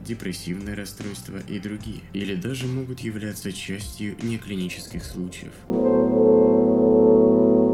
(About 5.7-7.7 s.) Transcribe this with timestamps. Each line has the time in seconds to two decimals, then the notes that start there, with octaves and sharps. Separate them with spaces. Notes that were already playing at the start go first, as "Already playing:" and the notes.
Already playing: A2 F#3 B3
5.80 A4 C5
6.11 A4 C5
6.73 A4 C5